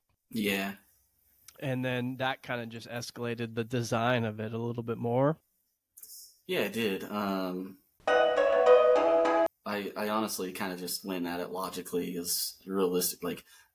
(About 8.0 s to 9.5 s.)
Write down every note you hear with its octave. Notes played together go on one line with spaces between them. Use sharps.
E3 D#5 F#5
C#5 E5
B3
B4 D#5
E3 E4 G#4
E4 G#4